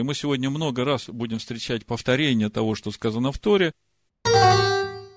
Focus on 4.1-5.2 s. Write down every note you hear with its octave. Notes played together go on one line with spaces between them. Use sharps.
A#4
G4
F#4
G4